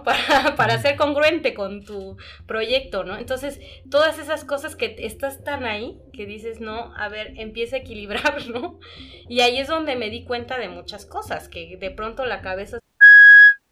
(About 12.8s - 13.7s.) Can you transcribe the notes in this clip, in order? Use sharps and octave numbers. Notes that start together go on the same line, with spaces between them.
G#6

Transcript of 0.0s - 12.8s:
Para, para ser congruente con tu proyecto, ¿no? Entonces, todas esas cosas que estás tan ahí que dices, no, a ver, empieza a equilibrar, ¿no? Y ahí es donde me di cuenta de muchas cosas, que de pronto la cabeza